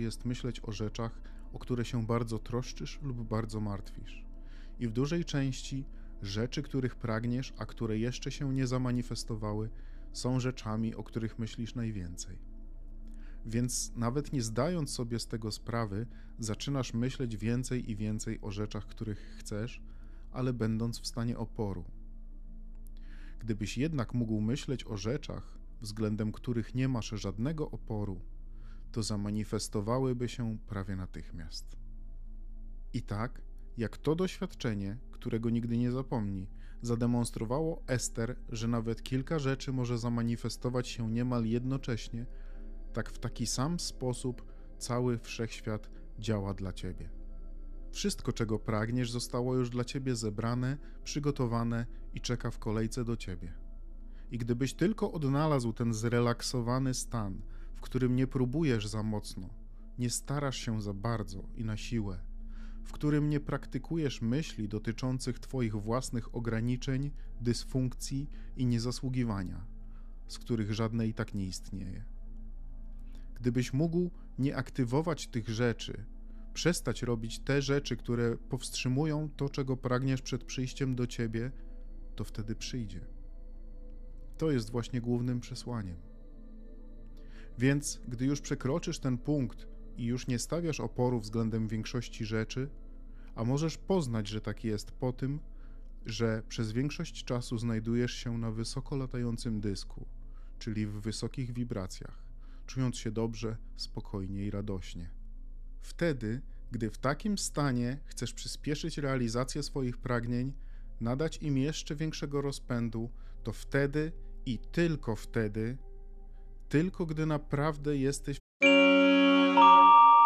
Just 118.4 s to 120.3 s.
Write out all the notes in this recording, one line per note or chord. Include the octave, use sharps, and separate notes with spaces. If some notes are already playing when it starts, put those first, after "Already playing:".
F#3 C#4 D7 F7
A#5 D6